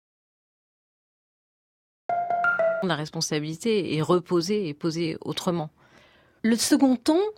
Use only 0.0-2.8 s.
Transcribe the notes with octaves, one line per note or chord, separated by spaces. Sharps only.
F5
F5
F6
E5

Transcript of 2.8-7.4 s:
de la responsabilité est reposée et posée autrement. Le second ton,